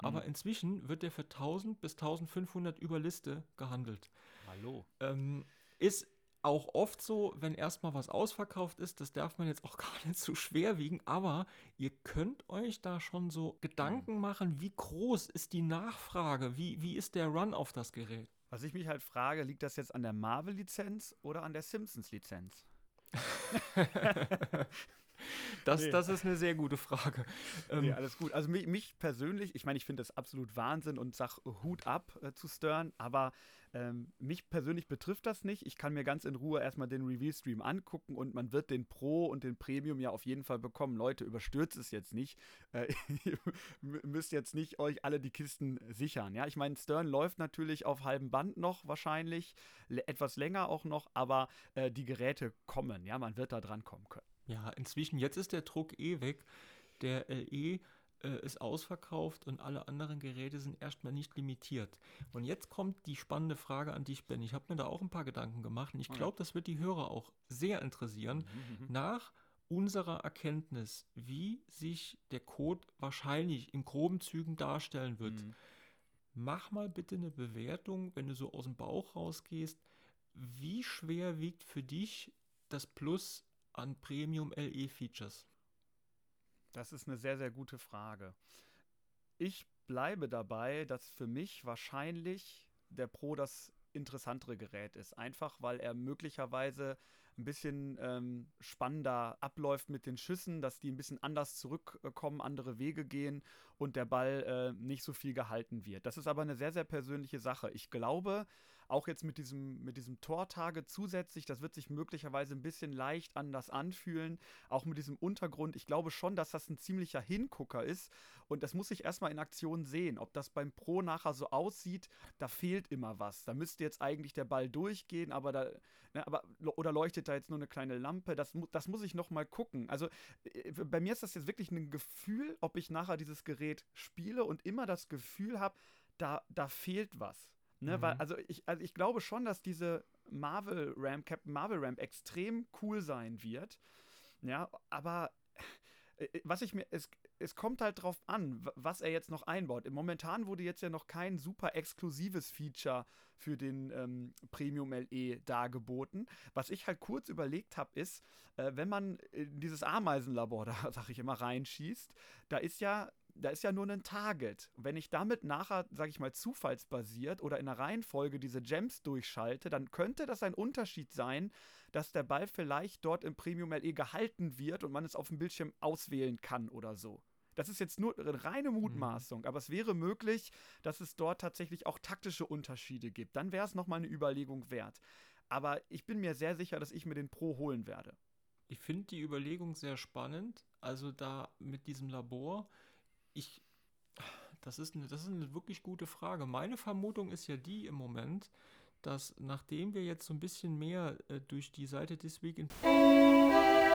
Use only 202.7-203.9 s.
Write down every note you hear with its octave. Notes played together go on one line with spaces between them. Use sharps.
C#4 E4
E4 G4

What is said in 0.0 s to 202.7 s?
aber inzwischen wird der für 1000 bis 1500 über Liste gehandelt. Hallo. Ähm, ist auch oft so, wenn erstmal was ausverkauft ist, das darf man jetzt auch gar nicht zu schwer wiegen, aber ihr könnt euch da schon so Gedanken mhm. machen, wie groß ist die Nachfrage, wie, wie ist der Run auf das Gerät? Was ich mich halt frage, liegt das jetzt an der Marvel-Lizenz oder an der Simpsons-Lizenz? Das, nee. das ist eine sehr gute Frage. Ähm, nee, alles gut. Also mich, mich persönlich, ich meine, ich finde das absolut Wahnsinn und sag Hut ab äh, zu Stern, aber ähm, mich persönlich betrifft das nicht. Ich kann mir ganz in Ruhe erstmal den Review-Stream angucken und man wird den Pro und den Premium ja auf jeden Fall bekommen. Leute, überstürzt es jetzt nicht. Äh, ihr müsst jetzt nicht euch alle die Kisten sichern. Ja, ich meine, Stern läuft natürlich auf halbem Band noch wahrscheinlich, etwas länger auch noch, aber äh, die Geräte kommen. Ja, man wird da dran kommen können. Ja, inzwischen, jetzt ist der Druck eh weg. Der LE äh, ist ausverkauft und alle anderen Geräte sind erstmal nicht limitiert. Und jetzt kommt die spannende Frage an dich, Ben. Ich habe mir da auch ein paar Gedanken gemacht und ich glaube, das wird die Hörer auch sehr interessieren. Mhm, mhm, Nach unserer Erkenntnis, wie sich der Code wahrscheinlich in groben Zügen darstellen wird, mhm. mach mal bitte eine Bewertung, wenn du so aus dem Bauch rausgehst. Wie schwer wiegt für dich das Plus an Premium LE-Features? Das ist eine sehr, sehr gute Frage. Ich bleibe dabei, dass für mich wahrscheinlich der Pro das interessantere Gerät ist. Einfach weil er möglicherweise ein bisschen ähm, spannender abläuft mit den Schüssen, dass die ein bisschen anders zurückkommen, andere Wege gehen und der Ball äh, nicht so viel gehalten wird. Das ist aber eine sehr, sehr persönliche Sache. Ich glaube, auch jetzt mit diesem, mit diesem Tortage zusätzlich, das wird sich möglicherweise ein bisschen leicht anders anfühlen, auch mit diesem Untergrund. Ich glaube schon, dass das ein ziemlicher Hingucker ist und das muss ich erstmal in Aktion sehen. Ob das beim Pro nachher so aussieht, da fehlt immer was. Da müsste jetzt eigentlich der Ball durchgehen, aber da, ne, aber, oder leuchtet da jetzt nur eine kleine Lampe? Das, das muss ich noch mal gucken. Also äh, bei mir ist das jetzt wirklich ein Gefühl, ob ich nachher dieses Gerät spiele und immer das Gefühl habe, da, da fehlt was. Ne? Mhm. Weil, also ich, also ich glaube schon, dass diese Marvel Ramp, Captain Marvel Ramp extrem cool sein wird. Ja, aber was ich mir, es, es kommt halt drauf an, was er jetzt noch einbaut. Momentan wurde jetzt ja noch kein super exklusives Feature für den ähm, Premium LE dargeboten. Was ich halt kurz überlegt habe, ist, äh, wenn man in dieses Ameisenlabor da, sag ich immer, reinschießt, da ist ja da ist ja nur ein Target. wenn ich damit nachher, sage ich mal, zufallsbasiert oder in der Reihenfolge diese Gems durchschalte, dann könnte das ein Unterschied sein, dass der Ball vielleicht dort im Premium LE gehalten wird und man es auf dem Bildschirm auswählen kann oder so. Das ist jetzt nur eine reine Mutmaßung, mhm. aber es wäre möglich, dass es dort tatsächlich auch taktische Unterschiede gibt. Dann wäre es nochmal eine Überlegung wert. Aber ich bin mir sehr sicher, dass ich mir den Pro holen werde. Ich finde die Überlegung sehr spannend. Also da mit diesem Labor ich, das ist, eine, das ist eine wirklich gute Frage. Meine Vermutung ist ja die im Moment, dass nachdem wir jetzt so ein bisschen mehr äh, durch die Seite This Week in